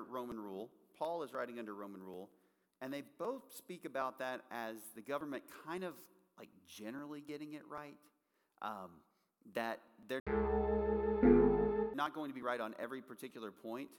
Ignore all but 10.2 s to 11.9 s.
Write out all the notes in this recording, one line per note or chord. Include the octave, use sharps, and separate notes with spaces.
C#2 G#3 A4
G#1 B3 F4 G#4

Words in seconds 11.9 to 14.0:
not going to be right on every particular point,